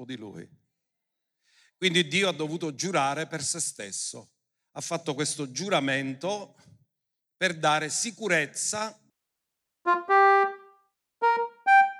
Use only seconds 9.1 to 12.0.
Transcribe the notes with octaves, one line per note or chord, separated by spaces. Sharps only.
F4
G4
A#4
G5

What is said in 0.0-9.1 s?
di lui. Quindi Dio ha dovuto giurare per se stesso. Ha fatto questo giuramento per dare sicurezza